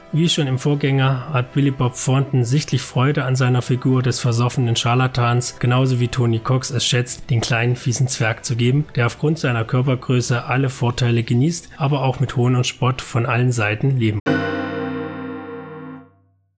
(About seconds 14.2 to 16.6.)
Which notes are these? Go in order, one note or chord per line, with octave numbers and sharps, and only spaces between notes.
G2 D#3 C4 F#6